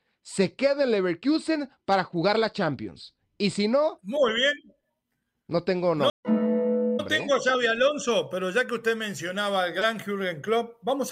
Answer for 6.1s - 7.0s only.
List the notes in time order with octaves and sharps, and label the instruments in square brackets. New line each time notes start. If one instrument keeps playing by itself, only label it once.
[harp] A3 D#4 B4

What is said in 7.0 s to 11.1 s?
No tengo a Xavi Alonso, pero ya que usted mencionaba al gran Jürgen Klopp, vamos